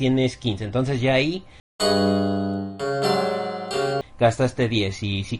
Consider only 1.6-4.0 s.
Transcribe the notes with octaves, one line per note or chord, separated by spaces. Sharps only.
G2 G#4 B4 D#5 C#6 D#6
C#3
G#2 F#3 G4 D5 C6
C#3 A#3 G4